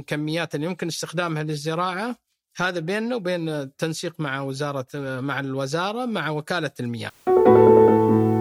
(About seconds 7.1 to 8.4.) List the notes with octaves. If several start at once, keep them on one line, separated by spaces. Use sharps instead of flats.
F#4
A4
A2 F#4 B4
A4
A2 A4
A4
A2 A4
A2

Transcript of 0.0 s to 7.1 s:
كميات اللي يمكن استخدامها للزراعة هذا بيننا وبين التنسيق مع وزارة مع الوزارة مع وكالة المياه.